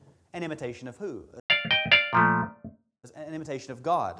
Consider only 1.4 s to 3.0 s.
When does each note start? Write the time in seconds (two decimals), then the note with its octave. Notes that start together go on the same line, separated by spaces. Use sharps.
1.50 D5 F5
1.71 D#5 G5
1.92 D5 F5
2.13 A#2 F3 A3